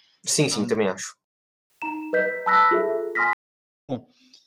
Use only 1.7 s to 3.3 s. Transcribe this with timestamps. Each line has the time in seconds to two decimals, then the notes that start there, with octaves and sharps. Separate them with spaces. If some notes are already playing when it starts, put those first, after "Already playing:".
1.82 D#4 A#5 E7
2.13 B4 D#5 G6 B6
2.46 A5 B5 E6 F#6 A#6 B6
2.71 F4 G#4 A4 E5
3.15 G#5 C6 D#6 F6 A#6 B6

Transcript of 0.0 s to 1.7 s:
Sim, sim, também acho.